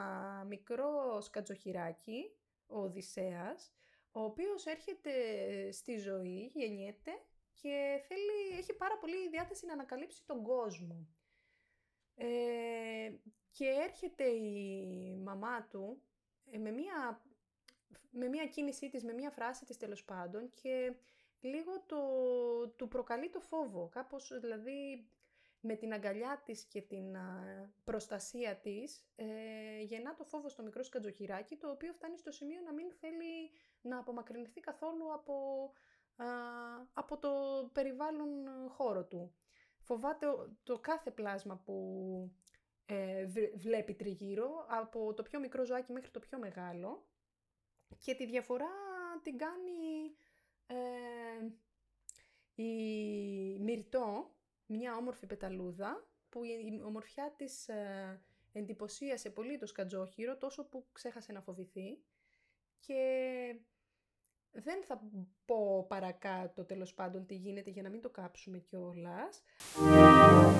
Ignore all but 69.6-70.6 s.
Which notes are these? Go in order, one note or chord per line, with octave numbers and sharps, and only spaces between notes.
F2 D#3 D#4 G4
G2 D3 F3